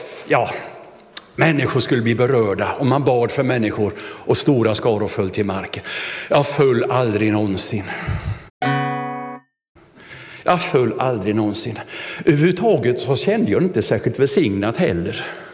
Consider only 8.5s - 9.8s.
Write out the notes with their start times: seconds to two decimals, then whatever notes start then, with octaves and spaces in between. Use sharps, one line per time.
8.62 C#3 B3 F#5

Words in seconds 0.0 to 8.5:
ja, Människor skulle bli berörda och man bad för människor och stora skaror föll till marken. Jag föll aldrig någonsin.